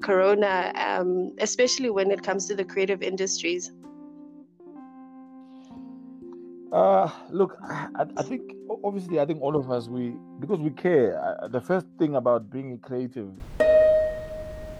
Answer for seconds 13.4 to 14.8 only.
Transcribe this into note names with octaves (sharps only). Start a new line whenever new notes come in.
D#5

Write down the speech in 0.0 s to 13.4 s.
corona um, especially when it comes to the creative industries uh, look, I, I, think obviously I think all of us we because we care. Uh, the first thing about being a creative,